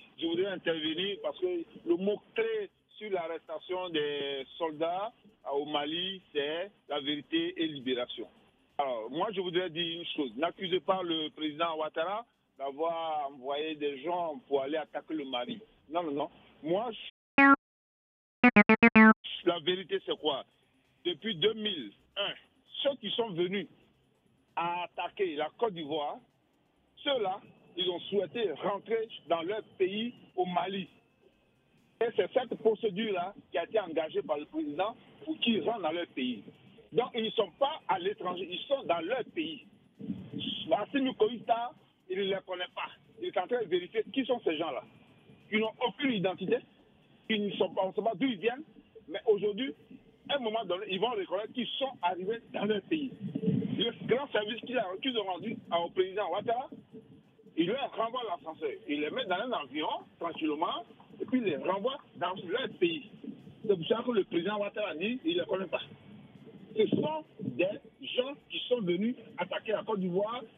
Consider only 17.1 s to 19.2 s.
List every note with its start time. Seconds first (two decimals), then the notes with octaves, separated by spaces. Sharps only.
17.38 C#4
18.44 B3
18.56 G#3
18.69 A3
18.83 A#3
18.96 A3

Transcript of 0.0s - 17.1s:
Je voudrais intervenir parce que le mot-clé sur l'arrestation des soldats au Mali, c'est la vérité et libération. Alors, moi, je voudrais dire une chose. N'accusez pas le président Ouattara d'avoir envoyé des gens pour aller attaquer le Mali. Non, non, non. Moi,